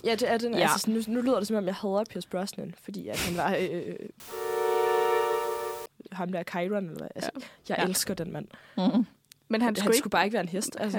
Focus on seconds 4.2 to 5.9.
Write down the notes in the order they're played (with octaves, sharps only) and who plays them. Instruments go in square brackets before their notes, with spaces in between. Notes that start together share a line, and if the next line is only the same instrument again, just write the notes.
[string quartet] F#4 A4 A#4 D5